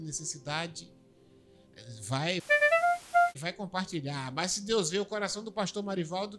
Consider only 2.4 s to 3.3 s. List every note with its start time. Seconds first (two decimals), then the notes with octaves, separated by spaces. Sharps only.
2.50 D5
2.61 D5
2.71 E5
2.82 F5
3.15 F5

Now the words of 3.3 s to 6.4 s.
vai compartilhar. Mas se Deus vê o coração do pastor Marivaldo,